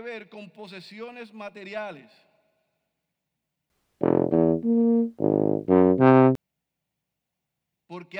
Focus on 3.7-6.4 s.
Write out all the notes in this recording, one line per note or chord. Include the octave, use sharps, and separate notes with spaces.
F1
E2
A#3
G#1
F#2
C3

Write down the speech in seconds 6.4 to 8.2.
porque